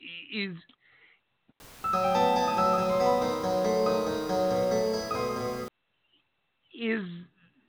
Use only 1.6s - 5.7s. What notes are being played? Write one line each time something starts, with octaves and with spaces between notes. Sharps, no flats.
E6
F#3 D#6
G5
B3 A5
E4 A5
D#6
F#3 E6
D#6
F#3
C6
B3
B5
D#3 C6
F#3
A3 C6
D#3 D#6
D#3
F#3
B2
A3
E4
D#6
B2 C6
B2